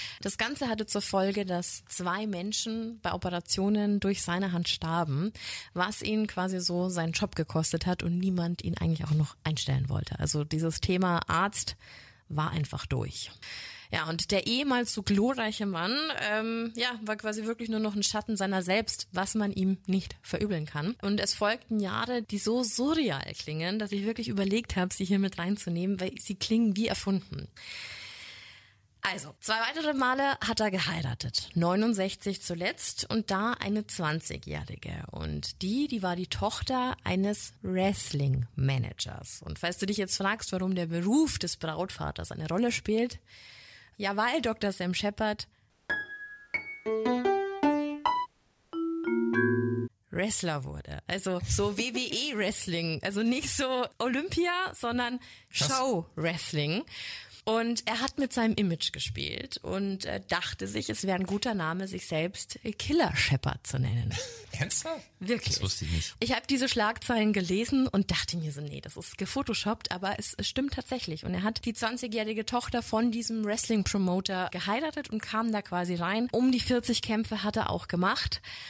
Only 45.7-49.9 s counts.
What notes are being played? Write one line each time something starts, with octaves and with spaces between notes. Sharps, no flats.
G#6
C#7
A3
B3
G4
D4
B5
E4
A#3 F4
A2 B3 F#4 G6 G#6